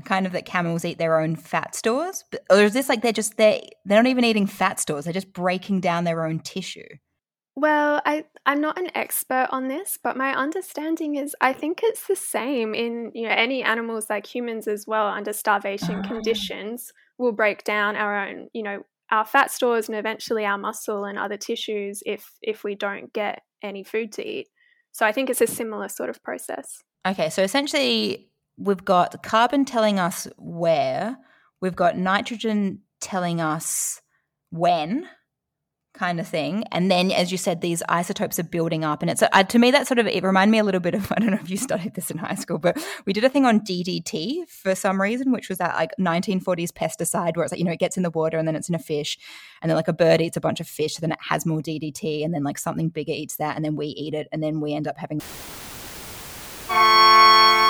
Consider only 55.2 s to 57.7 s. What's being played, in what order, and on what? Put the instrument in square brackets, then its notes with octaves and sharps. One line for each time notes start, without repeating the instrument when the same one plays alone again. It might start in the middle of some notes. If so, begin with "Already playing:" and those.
[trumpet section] A3 F4 C#6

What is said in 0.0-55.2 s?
Kind of that camels eat their own fat stores, or is this like they're just they they're not even eating fat stores; they're just breaking down their own tissue. Well, I I'm not an expert on this, but my understanding is I think it's the same in you know any animals like humans as well under starvation oh. conditions will break down our own you know our fat stores and eventually our muscle and other tissues if if we don't get any food to eat. So I think it's a similar sort of process. Okay, so essentially, we've got carbon telling us where, we've got nitrogen telling us when, kind of thing. And then, as you said, these isotopes are building up. And it's uh, to me that sort of it reminded me a little bit of I don't know if you studied this in high school, but we did a thing on DDT for some reason, which was that like 1940s pesticide where it's like you know it gets in the water and then it's in a fish, and then like a bird eats a bunch of fish, then it has more DDT, and then like something bigger eats that, and then we eat it, and then we end up having